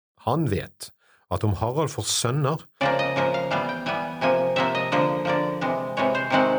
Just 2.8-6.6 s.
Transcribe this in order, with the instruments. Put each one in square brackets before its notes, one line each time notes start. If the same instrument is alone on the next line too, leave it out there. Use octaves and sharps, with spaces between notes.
[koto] C#3 F3 A#3 D5
D#5
C#3 F3 A#3
F5
E3 G3 B3 F5
G5
E3 G3 B3 G#5
C3 F3 A#3 G#5
C3 F3 A#3 E5
D#5
D3 F3 A#3
D3 F3 A#3 D5
C3 E3 G#3
C3 E3 G#3 C#5
C5
C3 D#3 G#3 C4 F#5